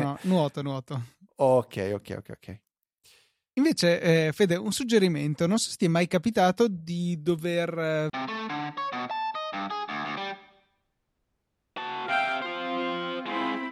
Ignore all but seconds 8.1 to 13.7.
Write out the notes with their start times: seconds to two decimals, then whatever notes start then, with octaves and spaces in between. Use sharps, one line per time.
8.14 C3
8.28 A3
8.50 D3
8.78 C#5
8.93 B2
9.11 A5
9.35 D#5
9.53 G2
9.71 G#4
9.89 D2
10.05 D2
10.17 G3
11.77 F#4 A5
12.09 C3 E5 F5 G5
12.42 C4 F4 C5 F5
13.26 G#3 C4 E4 F4 B5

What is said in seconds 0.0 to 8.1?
no, nuoto, nuoto. Ok, ok, ok, ok. Invece, eh, Fede, un suggerimento, non so se ti è mai capitato di dover eh,